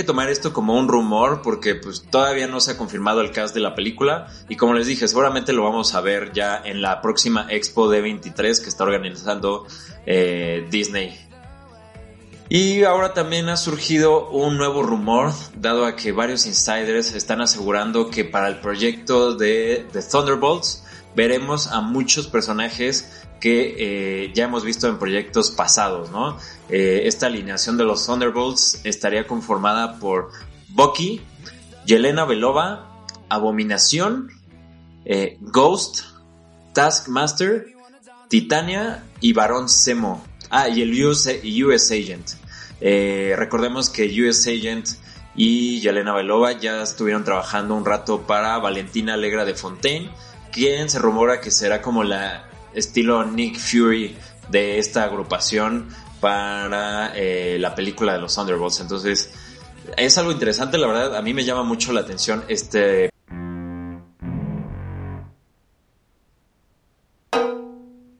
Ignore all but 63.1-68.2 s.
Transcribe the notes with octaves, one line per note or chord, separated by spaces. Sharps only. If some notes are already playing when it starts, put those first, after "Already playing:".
F2
F2 B2
G1 D3 E3 G#3
F#1
B3 A#4 G5